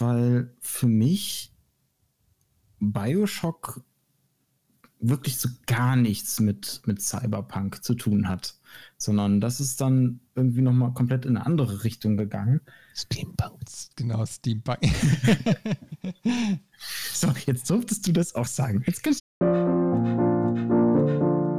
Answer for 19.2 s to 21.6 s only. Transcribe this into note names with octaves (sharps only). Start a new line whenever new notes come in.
F3 D5
C4 F4 C5
A#2
F3 D4 F4
A#2
F3 A#3 D4 F4
D3 C5
F3 D4 F4